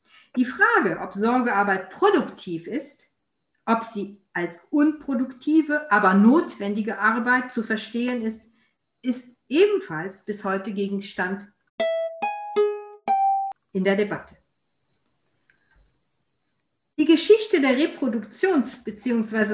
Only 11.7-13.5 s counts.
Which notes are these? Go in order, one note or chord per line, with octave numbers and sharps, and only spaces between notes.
E5
G#5
G#4
G5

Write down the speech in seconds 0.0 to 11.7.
Die Frage, ob Sorgearbeit produktiv ist, ob sie als unproduktive, aber notwendige Arbeit zu verstehen ist, ist ebenfalls bis heute Gegenstand